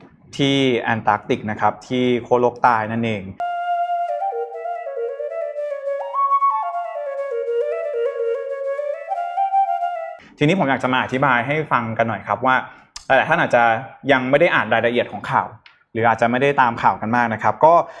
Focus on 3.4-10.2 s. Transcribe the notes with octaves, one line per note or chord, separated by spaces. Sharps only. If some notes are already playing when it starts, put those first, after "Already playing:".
Already playing: F5
D5
G5
A#4
E5
F5
E5
C#5
A#4
C#5
D5
E5
D5
D5
C#5
C#5
A#5
C#6
C#6
C#6
A5
F5
F5
E5
D5
C#5
C#5
A#4
A#4
D5
E5
D5
A#4
C#5
A#4
C#5
C#5
C#5
D5
E5
G5
F5
G5
G5
F5
F5
E5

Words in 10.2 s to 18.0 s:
ทีนี้ผมอยากจะมาอธิบายให้ฟังกันหน่อยครับว่าหลายๆท่านอาจจะยังไม่ได้อ่านรายละเอียดของข่าวหรืออาจจะไม่ได้ตามข่าวกันมากนะครับ ก็